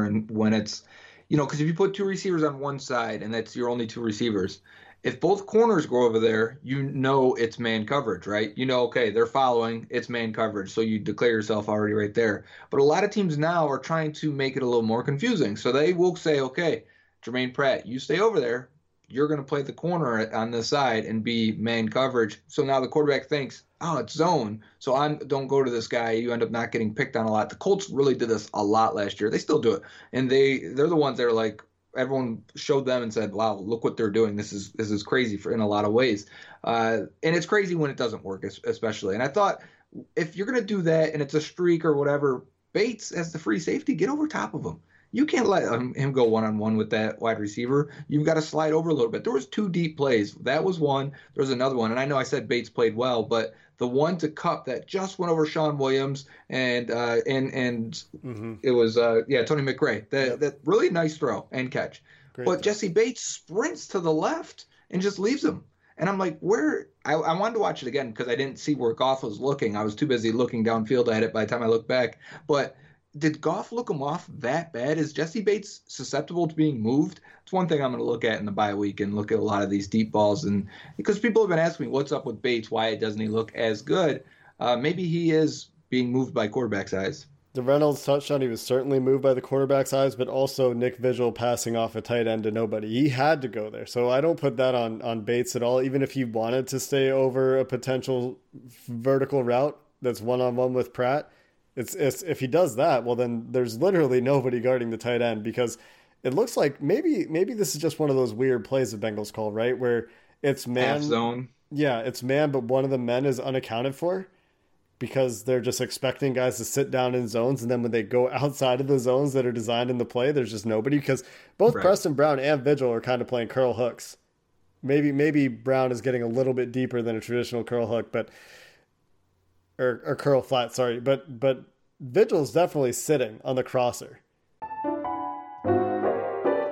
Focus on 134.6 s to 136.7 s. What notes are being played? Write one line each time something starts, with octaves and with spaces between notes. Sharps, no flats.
A5
D4 E4
F#5 G#5 B5
G#2 C4 F4 F#4
G4 A#4 C5 C#5 D#5 F5
C#4 G4 A4 B4 D5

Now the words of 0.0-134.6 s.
And when it's, you know, because if you put two receivers on one side and that's your only two receivers, if both corners go over there, you know it's man coverage, right? You know, okay, they're following, it's man coverage, so you declare yourself already right there. But a lot of teams now are trying to make it a little more confusing. So they will say, okay, Germaine Pratt, you stay over there. You're going to play the corner on this side and be man coverage. So now the quarterback thinks, oh, it's zone. So I don't go to this guy. You end up not getting picked on a lot. The Colts really did this a lot last year. They still do it, and they they're the ones that are like everyone showed them and said, "Wow, look what they're doing. This is this is crazy for in a lot of ways." Uh, and it's crazy when it doesn't work, especially. And I thought if you're going to do that and it's a streak or whatever, Bates as the free safety, get over top of him. You can't let him, him go one on one with that wide receiver. You've got to slide over a little bit. There was two deep plays. That was one. There was another one, and I know I said Bates played well, but the one to Kupp that just went over Shawn Williams and uh, and and mm-hmm. it was uh, yeah Tony McRae. That yep. that really nice throw and catch. Great but throw. Jessie Bates sprints to the left and just leaves him. And I'm like, where? I, I wanted to watch it again because I didn't see where Goff was looking. I was too busy looking downfield at it by the time I looked back. But did Goff look him off that bad? Is Jessie Bates susceptible to being moved? It's one thing I'm going to look at in the bye week and look at a lot of these deep balls. And because people have been asking me what's up with Bates, why doesn't he look as good? Uh, maybe he is being moved by quarterback size. The Reynolds touchdown, he was certainly moved by the quarterback size, but also Nick Vigil passing off a tight end to nobody. He had to go there. So I don't put that on, on Bates at all. Even if he wanted to stay over a potential vertical route that's one on one with Pratt, it's, it's if he does that, well then there's literally nobody guarding the tight end because it looks like maybe maybe this is just one of those weird plays the Bengals call, right? Where it's man Half zone. Yeah, it's man, but one of the men is unaccounted for because they're just expecting guys to sit down in zones, and then when they go outside of the zones that are designed in the play, there's just nobody because both right. Preston Brown and Vigil are kind of playing curl hooks. Maybe maybe Brown is getting a little bit deeper than a traditional curl hook, but or, or curl flat, sorry, but but Vigil's definitely sitting on the crosser